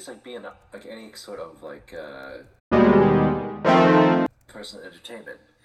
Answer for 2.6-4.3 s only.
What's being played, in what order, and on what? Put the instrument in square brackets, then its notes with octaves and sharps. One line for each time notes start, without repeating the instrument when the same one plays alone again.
[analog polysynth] D#2 B2 G3 G#3
D#3 F3 A3 C4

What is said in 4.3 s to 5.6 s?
personal entertainment.